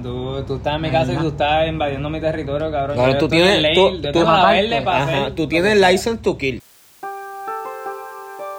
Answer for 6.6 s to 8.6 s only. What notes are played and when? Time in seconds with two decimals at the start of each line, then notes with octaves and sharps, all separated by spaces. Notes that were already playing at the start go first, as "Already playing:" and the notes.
7.03 G4
7.47 A4
7.65 C5
7.86 G4
8.39 D5